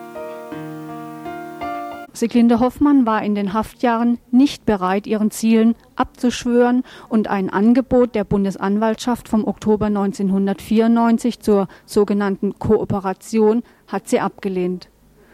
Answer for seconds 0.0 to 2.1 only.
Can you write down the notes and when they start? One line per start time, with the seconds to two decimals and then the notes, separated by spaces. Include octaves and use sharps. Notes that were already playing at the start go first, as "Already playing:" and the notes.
Already playing: D#3 A#3 F4
0.15 A#4 D#5
0.52 D#3
0.89 A#3
1.25 F4
1.61 D4 F5
1.92 F5